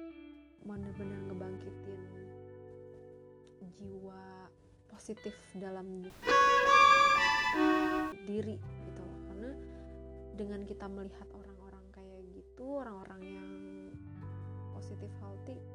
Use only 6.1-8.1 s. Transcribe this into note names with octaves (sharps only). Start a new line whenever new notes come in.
B4 C#5
C#5 D6
A5 B5
D#4 F#4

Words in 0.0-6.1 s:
Bener-bener ngebangkitin jiwa positif dalam